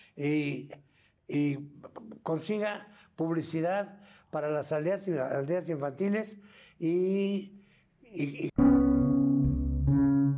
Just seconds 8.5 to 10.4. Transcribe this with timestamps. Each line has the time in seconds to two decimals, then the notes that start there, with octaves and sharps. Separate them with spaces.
8.58 C#2 B3 C#4
9.01 C#3
9.44 C#2
9.87 C#3